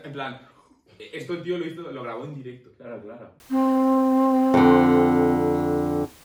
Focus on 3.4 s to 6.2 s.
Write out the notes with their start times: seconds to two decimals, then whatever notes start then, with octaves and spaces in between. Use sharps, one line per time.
3.50 C4
4.54 F2 D3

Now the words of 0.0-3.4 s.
En plan, Esto el tío lo hizo, lo grabó en directo. Claro, claro.